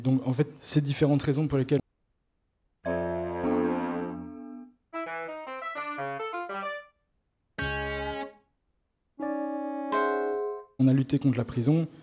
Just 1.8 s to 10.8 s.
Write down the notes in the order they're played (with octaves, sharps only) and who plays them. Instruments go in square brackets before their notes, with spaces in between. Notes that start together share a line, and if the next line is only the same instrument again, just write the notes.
[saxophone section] F2 [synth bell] D5 E5 G#6
[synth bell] B3 D4 A4
[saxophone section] E4
E3
D#4
C4
E5
D4
C#3
A4
F4
G3
D5
[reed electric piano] C#2 G6 [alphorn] G#3 [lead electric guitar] C#4
[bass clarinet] C#4 [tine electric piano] D#4 D5
[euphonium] G#4 [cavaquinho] C5 E5 F#5